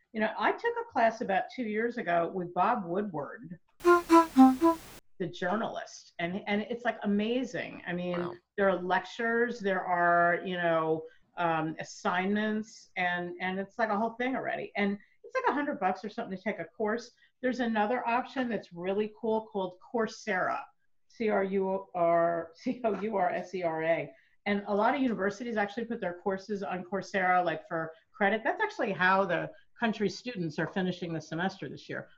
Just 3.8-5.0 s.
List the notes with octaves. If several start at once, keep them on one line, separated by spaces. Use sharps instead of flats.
F4
E4
C4
E4